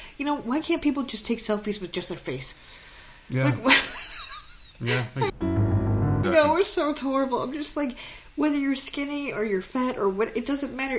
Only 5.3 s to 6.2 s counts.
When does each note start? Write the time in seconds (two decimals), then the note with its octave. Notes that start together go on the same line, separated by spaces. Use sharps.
5.41 F#2 E4
5.56 G#1
5.71 G#1
5.86 G#1
6.02 D3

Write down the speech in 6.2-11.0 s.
I know we're so horrible. I'm just like, whether you're skinny or you're fat or what, it doesn't matter.